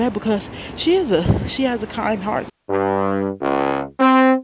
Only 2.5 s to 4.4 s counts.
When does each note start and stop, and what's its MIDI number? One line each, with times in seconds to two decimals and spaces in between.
2.69 3.28 43
3.40 3.82 37
3.99 4.33 60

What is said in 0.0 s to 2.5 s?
that because she is a she has a kind heart